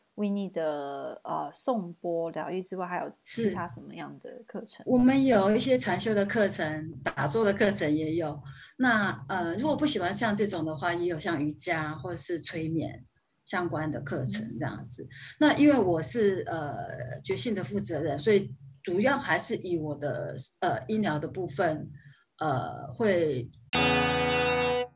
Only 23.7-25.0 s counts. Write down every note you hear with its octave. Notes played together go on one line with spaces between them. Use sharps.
E2 C#3 B3